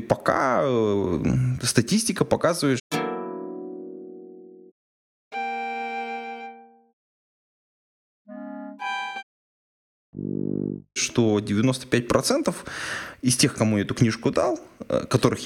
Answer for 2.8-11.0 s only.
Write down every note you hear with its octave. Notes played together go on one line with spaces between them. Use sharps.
F#3 A#3 B3 D4 E4
A#3 G5
G#3 B3 C#4
G5 G#5 B5
G1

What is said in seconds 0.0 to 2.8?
пока э, статистика показывает,